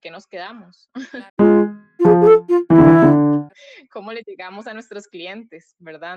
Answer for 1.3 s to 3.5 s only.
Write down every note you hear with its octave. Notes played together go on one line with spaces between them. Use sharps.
G#3 F4
F4
F3 G#4
G#4
A4
F4
E3 E4
D3
E3
D3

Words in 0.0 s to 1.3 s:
qué nos quedamos?